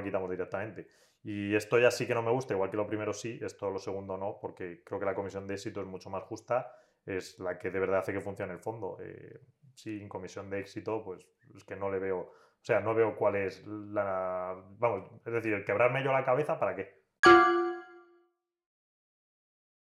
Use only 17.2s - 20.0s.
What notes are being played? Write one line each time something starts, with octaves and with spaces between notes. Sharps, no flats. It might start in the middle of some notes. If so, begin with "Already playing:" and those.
F4 F#5 D6 G#6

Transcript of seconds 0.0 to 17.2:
quitamos directamente? Y esto ya sí que no me gusta, igual que lo primero sí, esto lo segundo no, porque creo que la comisión de éxito es mucho más justa, es la que de verdad hace que funcione el fondo. Eh, sin comisión de éxito, pues es que no le veo, o sea, no veo cuál es la, vamos, es decir, el quebrarme yo la cabeza, ¿para qué?